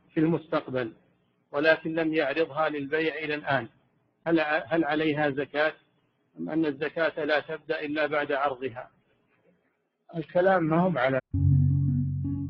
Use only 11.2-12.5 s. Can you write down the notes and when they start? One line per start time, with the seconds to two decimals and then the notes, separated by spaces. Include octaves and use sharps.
11.34 F#2 C#4
11.38 C#3
11.52 B3
11.70 C#4
11.88 B3
12.25 C#4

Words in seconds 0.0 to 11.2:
في المستقبل ولكن لم يعرضها للبيع إلى الآن. هل هل عليها زكاة؟ أم أن الزكاة لا تبدأ إلا بعد عرضها؟ الكلام ما هو على